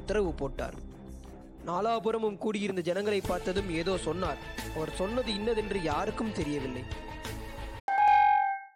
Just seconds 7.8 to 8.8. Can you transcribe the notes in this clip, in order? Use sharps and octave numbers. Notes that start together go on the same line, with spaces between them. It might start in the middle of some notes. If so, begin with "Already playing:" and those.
G5
G#5
G5